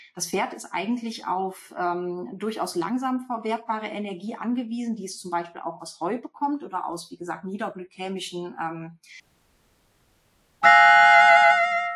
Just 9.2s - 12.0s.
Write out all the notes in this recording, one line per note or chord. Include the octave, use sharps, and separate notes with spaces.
F5 G#5 E6 F#6 A#6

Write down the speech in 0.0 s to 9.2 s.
Das Pferd ist eigentlich auf ähm, durchaus langsam verwertbare Energie angewiesen, die es zum Beispiel auch aus Heu bekommt oder aus, wie gesagt, niederglykämischen ähm,